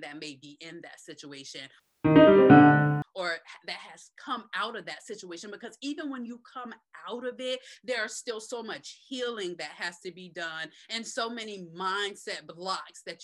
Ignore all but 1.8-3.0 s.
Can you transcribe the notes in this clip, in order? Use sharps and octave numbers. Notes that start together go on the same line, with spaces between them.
D#3
D#4
G3
C4
D3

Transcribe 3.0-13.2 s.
or that has come out of that situation. Because even when you come out of it, there's still so much healing that has to be done and so many mindset blocks that